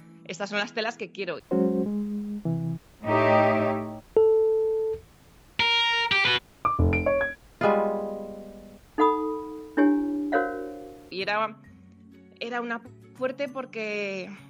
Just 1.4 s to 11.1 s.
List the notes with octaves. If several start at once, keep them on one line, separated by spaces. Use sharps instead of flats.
F#3 G#3 C#4 F#4 C5
G#3
C3 E3
A2 A3 D#4 G4 C#5 E5
A4
A#4
G4
F#4 B4
D6
F1
D7
C#5
G#6
G3 G#3 B3 F4
D#4 A4 F#5 B5 D#6
D4 E4 G4 C#5 G#5
F#4 A#4 C5 C#5 F5 F#5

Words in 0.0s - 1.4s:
estas son las telas que quiero.